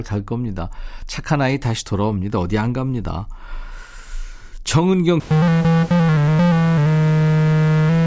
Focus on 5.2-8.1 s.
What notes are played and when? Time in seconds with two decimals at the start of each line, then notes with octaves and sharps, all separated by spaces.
5.31 D#3
5.42 F3
5.48 E3
5.65 E3
5.91 F3
6.00 E3
6.09 D#3
6.17 D3
6.28 D#3
6.39 F3
6.52 E3
6.77 D3
6.86 D#3
7.89 E3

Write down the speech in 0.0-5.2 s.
갈 겁니다. 착한 아이 다시 돌아옵니다. 어디 안 갑니다. 정은경